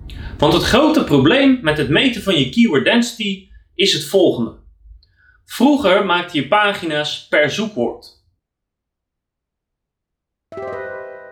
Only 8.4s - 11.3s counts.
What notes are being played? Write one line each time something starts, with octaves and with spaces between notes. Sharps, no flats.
E5
G4
C5
D#5
B4